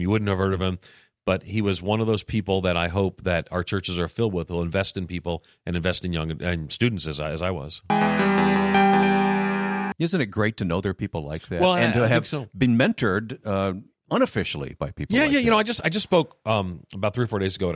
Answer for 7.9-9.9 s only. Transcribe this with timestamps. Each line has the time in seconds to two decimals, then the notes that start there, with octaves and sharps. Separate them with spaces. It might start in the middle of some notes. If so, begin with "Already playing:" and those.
Already playing: E3 G#3 G5 G#5
8.01 E2
8.19 G3
8.38 E2
8.56 E2
8.74 G3 G5
8.93 E2
9.03 G5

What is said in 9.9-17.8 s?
isn't it great to know there are people like that Well, and I- to I have so. been mentored uh, unofficially by people? Yeah, like yeah. You know, I just I just spoke um, about three or four days ago at